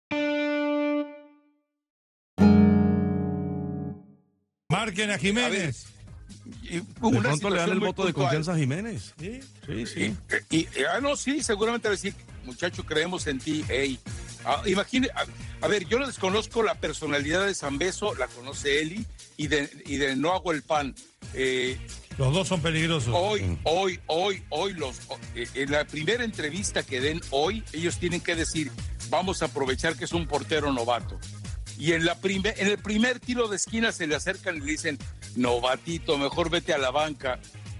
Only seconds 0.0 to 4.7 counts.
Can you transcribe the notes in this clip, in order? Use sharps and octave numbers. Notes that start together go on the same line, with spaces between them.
D4
F#2 D3 G#3 A#4 G#5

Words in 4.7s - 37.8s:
Marquen a Jiménez. De pronto le dan el voto de confianza a Jiménez. Sí, sí, sí. Y, ah, no, sí, seguramente decir, muchacho, creemos en ti, hey. Ah, imagine, a ver, yo no desconozco la personalidad de San Beso, la conoce Eli, y de, y de No Hago el Pan. Eh, Los dos son peligrosos. Hoy, hoy, hoy, hoy, los, eh, en la primera entrevista que den hoy, ellos tienen que decir, vamos a aprovechar que es un portero novato. Y en, la primer, en el primer tiro de esquina se le acercan y le dicen, novatito, mejor vete a la banca.